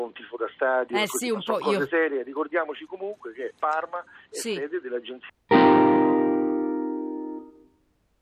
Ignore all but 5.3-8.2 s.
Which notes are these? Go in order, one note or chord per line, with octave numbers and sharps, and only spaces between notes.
C4 D#4 F4 G4 A#4